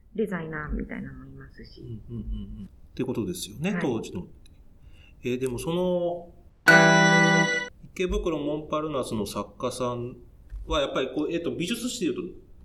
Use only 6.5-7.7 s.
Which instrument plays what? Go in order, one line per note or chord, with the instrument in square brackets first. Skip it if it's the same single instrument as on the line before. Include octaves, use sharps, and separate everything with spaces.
[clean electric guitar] E3 G3 [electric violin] B4 B6 [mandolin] F#6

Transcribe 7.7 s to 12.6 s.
池袋モンパルナスの作家さんは、やっぱりこう、えっ、と、美術史で言うと、